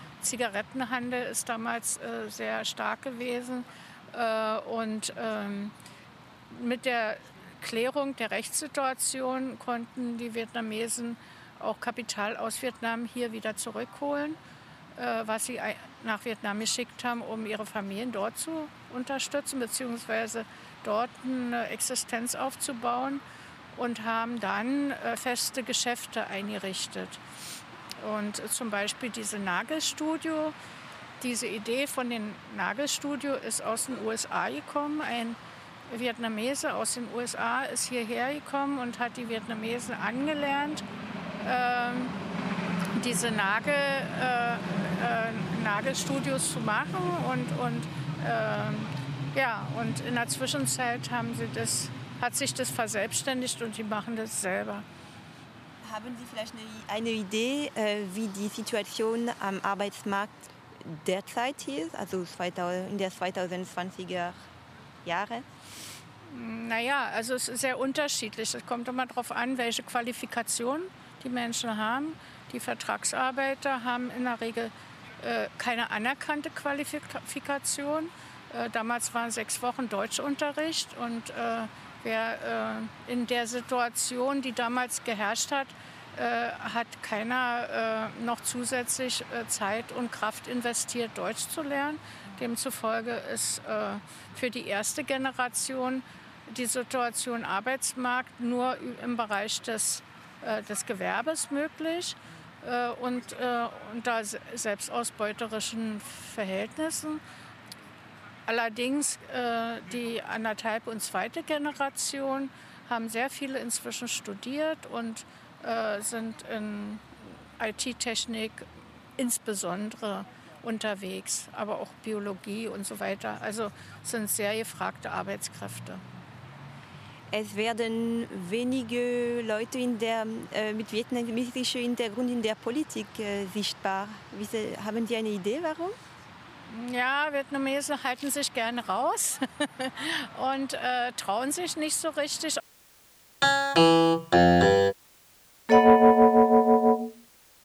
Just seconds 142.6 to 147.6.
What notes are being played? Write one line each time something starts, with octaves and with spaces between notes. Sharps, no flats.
C#4
E3
F2
G2
A#3 A4 C#5 D#5 F#5 B5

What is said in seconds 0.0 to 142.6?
Zigarettenhandel ist damals äh, sehr stark gewesen. Äh, und ähm, mit der Klärung der Rechtssituation konnten die Vietnamesen auch Kapital aus Vietnam hier wieder zurückholen, äh, was sie nach Vietnam geschickt haben, um ihre Familien dort zu unterstützen, beziehungsweise dort eine Existenz aufzubauen und haben dann äh, feste Geschäfte eingerichtet. Und zum Beispiel diese Nagelstudio, diese Idee von dem Nagelstudio ist aus den USA gekommen. Ein Vietnamese aus den USA ist hierher gekommen und hat die Vietnamesen angelernt, ähm, diese Nagel, äh, äh, Nagelstudios zu machen. Und, und, äh, ja, und in der Zwischenzeit haben sie das, hat sich das verselbstständigt und die machen das selber. Haben Sie vielleicht eine, Idee, äh, wie die Situation am Arbeitsmarkt derzeit ist, also 2000, in der 2020er Jahre? Naja, also es ist sehr unterschiedlich. Es kommt immer darauf an, welche Qualifikation die Menschen haben. Die Vertragsarbeiter haben in der Regel äh, keine anerkannte Qualifikation. Äh, damals waren sechs Wochen Deutschunterricht und äh, wer äh, in der Situation, die damals geherrscht hat, äh, hat keiner äh, noch zusätzlich äh, Zeit und Kraft investiert, Deutsch zu lernen. Demzufolge ist äh, für die erste Generation die Situation Arbeitsmarkt nur im Bereich des äh, des Gewerbes möglich und unter selbstausbeuterischen Verhältnissen. Allerdings äh, die anderthalb und zweite Generation haben sehr viele inzwischen studiert und äh, sind in IT-Technik insbesondere unterwegs, aber auch Biologie und so weiter. Also sind sehr gefragte Arbeitskräfte. Es werden wenige Leute in der, äh, mit vietnamesischem Hintergrund in der Politik äh, sichtbar. Wie, haben Sie eine Idee, warum? Ja, Vietnamesen halten sich gerne raus und äh, trauen sich nicht so richtig.